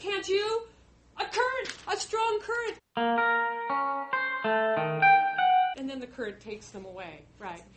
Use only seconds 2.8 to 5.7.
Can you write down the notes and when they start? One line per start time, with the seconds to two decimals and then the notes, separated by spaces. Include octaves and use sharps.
2.97 A#3
3.18 A#4
3.70 C#4
4.13 C5
4.44 A3
4.77 D#3
5.02 G5
5.38 F#5